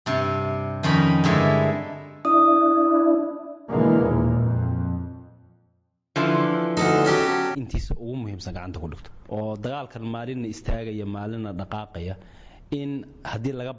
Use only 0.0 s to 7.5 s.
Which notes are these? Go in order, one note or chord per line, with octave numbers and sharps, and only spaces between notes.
G2 C3
F2 D#3 C#4 A#4 B5
G2 D3 G#3 E4
D4 E4 D#6
B2 D3 E3 G#3 A#3
D#2 A#2
F2
D3 E3 F3
D2 C4 D#4 A4
F#3 C#4 G4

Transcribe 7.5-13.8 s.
intiisa ugu muhiimsan gacanta ku dhigto. Oo dagaalkan maalinna istaagaya maalinna dhaqaaqaya in haddii laga